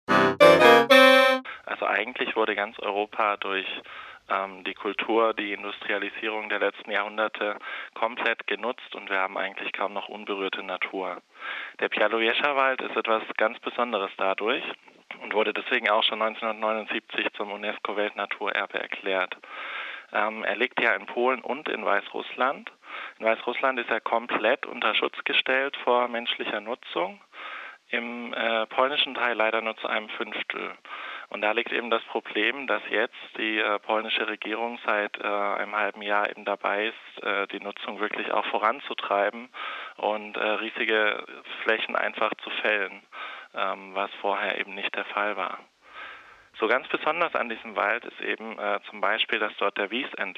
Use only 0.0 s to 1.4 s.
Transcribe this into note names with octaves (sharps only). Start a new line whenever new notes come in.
G2 C3 E3 G3 B3
F#2 E3 C5 D5
C#3 A#3 B3 F4 D#5
C4 C#5